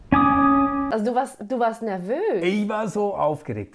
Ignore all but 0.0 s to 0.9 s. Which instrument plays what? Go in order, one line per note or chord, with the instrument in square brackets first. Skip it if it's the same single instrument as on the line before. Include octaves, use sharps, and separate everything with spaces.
[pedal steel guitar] C#4 G#5 D6 D#6